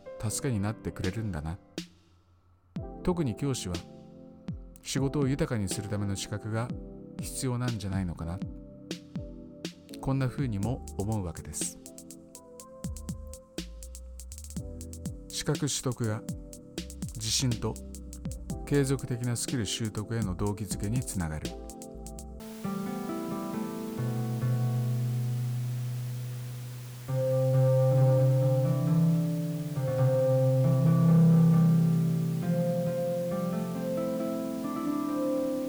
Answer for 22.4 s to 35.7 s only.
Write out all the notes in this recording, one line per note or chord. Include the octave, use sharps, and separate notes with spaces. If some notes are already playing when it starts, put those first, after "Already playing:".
Already playing: A3
G3
B3
E4
G3
A3
B2
B2
C3
C3
D3
C3
C3
D3
E3
D3
C3
B2
C3
E3
E3
G3
A3
G3
F3
F3
G3
A3
C4
E4
E4
D4
E4
D4
C4